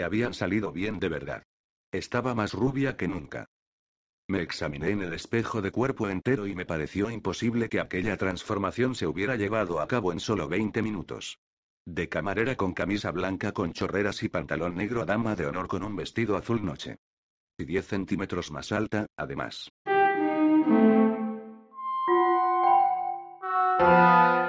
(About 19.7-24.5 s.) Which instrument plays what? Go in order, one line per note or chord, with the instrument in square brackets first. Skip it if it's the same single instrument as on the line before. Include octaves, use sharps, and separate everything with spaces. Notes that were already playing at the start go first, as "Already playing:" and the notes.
[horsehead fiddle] G4
D#4
A3 C4
[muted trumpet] C6
[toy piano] F4 [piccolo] F#5
[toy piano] G5 B5
[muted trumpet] F#4 [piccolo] E6
[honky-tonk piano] F3 [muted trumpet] B3 [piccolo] A5